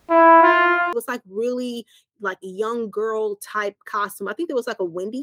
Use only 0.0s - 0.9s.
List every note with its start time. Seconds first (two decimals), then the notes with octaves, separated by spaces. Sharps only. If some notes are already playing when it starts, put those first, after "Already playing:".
0.10 E4
0.42 F4